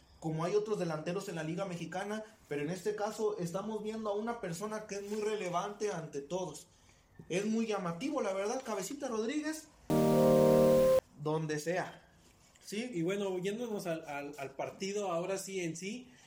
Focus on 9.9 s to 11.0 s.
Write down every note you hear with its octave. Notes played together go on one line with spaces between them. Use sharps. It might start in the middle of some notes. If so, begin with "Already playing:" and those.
Already playing: D#3 G3 A#3 D#4
C5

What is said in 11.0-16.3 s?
donde sea. ¿Sí? Y bueno, yéndonos al, al, partido ahora sí en sí,